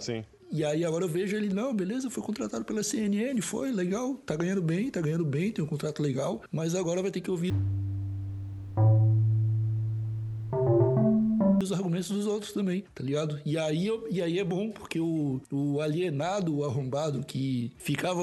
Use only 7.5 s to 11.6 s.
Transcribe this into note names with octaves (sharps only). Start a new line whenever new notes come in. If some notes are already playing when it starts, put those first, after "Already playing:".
Already playing: G2
A2
C3
A#2
C3
A3
G3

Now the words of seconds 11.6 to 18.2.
os argumentos dos outros também, tá ligado? E aí, eu- e aí é bom, porque o, o alienado, o arrombado que ficava